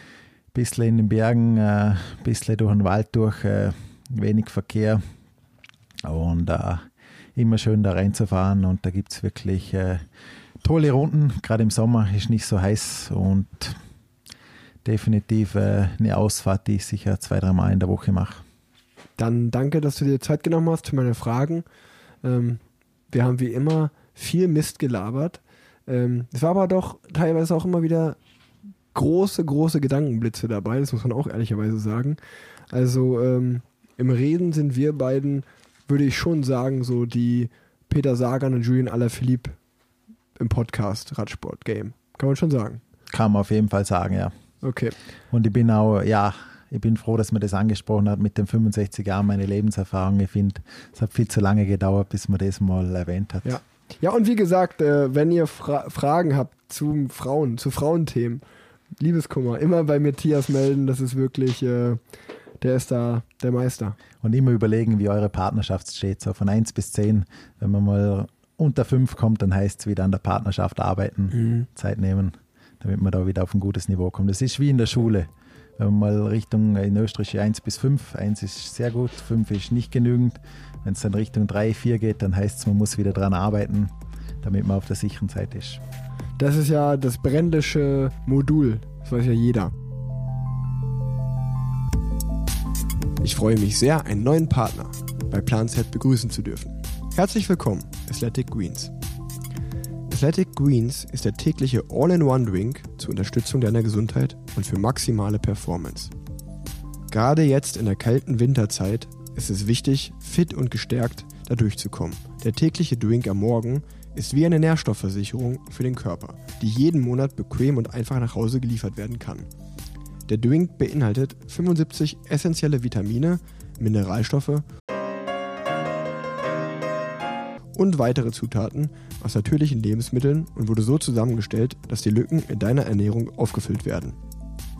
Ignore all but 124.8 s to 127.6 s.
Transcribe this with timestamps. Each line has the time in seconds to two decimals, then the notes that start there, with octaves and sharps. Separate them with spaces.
124.89 C3 G3 C#4 C5 D#5
125.27 C#5 F5
125.57 D#5
125.66 C3 D#3 A#3 C#5 F5
125.85 C5 D#5
126.05 C5
126.24 C5
126.38 C#5
126.43 C3 D#3 A#3 C5 D#5
126.82 C5 D#5
127.20 F3 A#3 C#4 F5 G#5